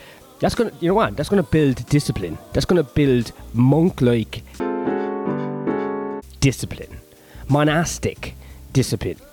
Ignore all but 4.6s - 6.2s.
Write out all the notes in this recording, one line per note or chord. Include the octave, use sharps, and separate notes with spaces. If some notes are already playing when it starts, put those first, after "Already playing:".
Already playing: G#3 C4 F4 A4
G#3 C#4 F#4 A4
D3 G3 B3
G#3 C#4 F#4 A4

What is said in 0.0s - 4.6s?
that's gonna you know what? That's gonna build discipline. That's gonna build monk-like